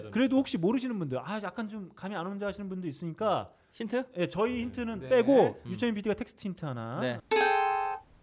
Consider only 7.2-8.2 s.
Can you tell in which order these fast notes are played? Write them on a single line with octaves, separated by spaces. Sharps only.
A4 G#4 G5 C5